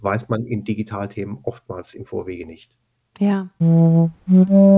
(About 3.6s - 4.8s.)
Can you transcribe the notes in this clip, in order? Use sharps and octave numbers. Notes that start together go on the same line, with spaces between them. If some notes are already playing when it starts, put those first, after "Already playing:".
Already playing: E3
F#3
G3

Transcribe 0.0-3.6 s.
weiß man in Digitalthemen oftmals im Vorwege nicht. Ja,